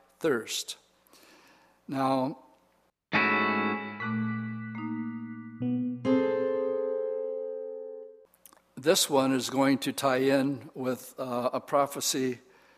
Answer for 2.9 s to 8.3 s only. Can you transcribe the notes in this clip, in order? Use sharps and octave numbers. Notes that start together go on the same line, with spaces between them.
G#2 A3 C#4 D#4 E4 F#4
A#2 A3 D6 F#6 B6
A#3 D#4
B2 B3
C4 G#4 A4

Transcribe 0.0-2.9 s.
thirst. Now,